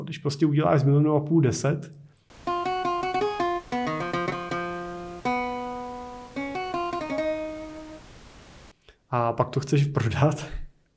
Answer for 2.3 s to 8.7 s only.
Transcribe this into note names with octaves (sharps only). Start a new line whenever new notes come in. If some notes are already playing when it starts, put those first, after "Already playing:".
F4
F#4
F4
F#4
F#4
G#4
F4
B3
D#3
F3
F3
F#3
F3
F3
B3
C#4
F#4
F4
F4
D#4
C#4
D#4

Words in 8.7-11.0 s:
a pak to chceš prodat,